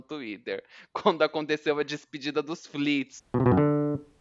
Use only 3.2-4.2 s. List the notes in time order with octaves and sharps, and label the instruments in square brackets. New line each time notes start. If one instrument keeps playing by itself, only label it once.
[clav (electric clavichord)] B2
C3
B2
F#2
D3